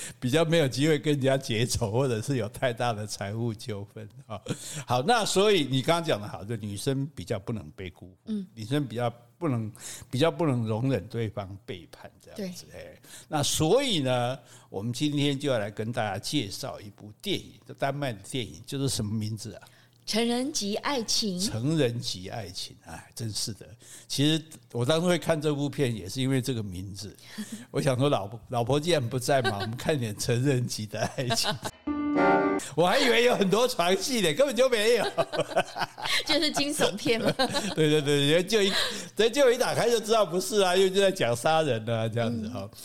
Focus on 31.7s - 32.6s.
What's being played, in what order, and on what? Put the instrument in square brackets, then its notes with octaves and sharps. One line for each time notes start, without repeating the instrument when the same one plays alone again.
[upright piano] D4
[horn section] D#3 F#3 A#3 D4 G4 [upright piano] C#4
[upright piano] D4